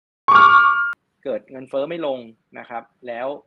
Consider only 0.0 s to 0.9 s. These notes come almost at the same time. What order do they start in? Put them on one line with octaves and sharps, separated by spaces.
C#6 D6 F6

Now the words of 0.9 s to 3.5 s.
เกิดเงินเฟ้อไม่ลงนะครับ แล้ว